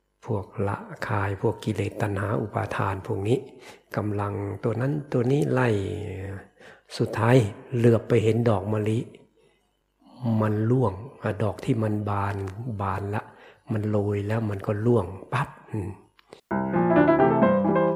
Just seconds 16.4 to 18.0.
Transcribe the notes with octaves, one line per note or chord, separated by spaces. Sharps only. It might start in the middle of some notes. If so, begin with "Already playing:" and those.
C2
A#2 F3
E4
D2 D4
E4
C3 E3 A3 G4
A4
G2 C5
E3 G3
C5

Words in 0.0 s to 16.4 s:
พวกละคายพวกกิเลสตัณหาอุปาทานพวกนี้กำลังตัวนั้นตัวนี้ไล่สุดท้ายเหลือบไปเห็นดอกมะลิมันล่วงดอกที่มันบานบานละมันโรยแล้วมันก็ล่วงปับ๊บ